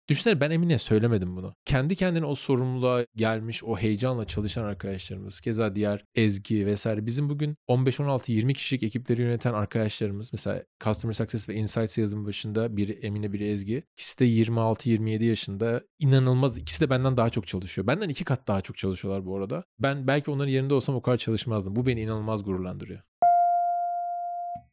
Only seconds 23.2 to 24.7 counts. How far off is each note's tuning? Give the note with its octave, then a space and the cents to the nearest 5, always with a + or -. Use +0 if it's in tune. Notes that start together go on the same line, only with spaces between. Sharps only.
F5 +5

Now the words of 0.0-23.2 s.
Düşünsene ben Emine'ye söylemedim bunu. Kendi kendine o sorumluluğa gelmiş, o heyecanla çalışan arkadaşlarımız, keza diğer Ezgi vesaire. Bizim bugün 15-16-20 kişilik ekipleri yöneten arkadaşlarımız, mesela Customer Success ve Insights yazım başında biri Emine, biri Ezgi. İkisi de 26-27 yaşında. İnanılmaz. İkisi de benden daha çok çalışıyor. Benden iki kat daha çok çalışıyorlar bu arada. Ben belki onların yerinde olsam o kadar çalışmazdım. Bu beni inanılmaz gururlandırıyor.